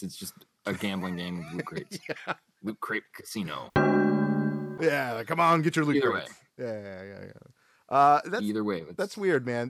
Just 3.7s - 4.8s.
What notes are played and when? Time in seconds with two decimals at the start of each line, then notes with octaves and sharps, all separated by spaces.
3.76 D3 G#3 A3 D4 F#4 G6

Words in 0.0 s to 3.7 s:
It's just a gambling game with loot crates. Loot crate casino.